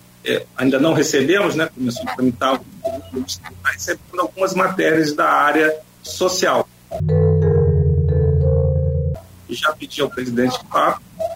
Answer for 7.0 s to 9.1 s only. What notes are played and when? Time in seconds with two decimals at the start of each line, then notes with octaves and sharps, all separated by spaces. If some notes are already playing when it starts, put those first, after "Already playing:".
Already playing: F#2 D#3
7.09 A4 B4
7.42 E2 C#3 E3 G#4 A#4
8.08 E2 C#3 E3 A4 B4
8.41 A#4 C5
8.75 G#2 E3
8.84 A#4
8.92 B4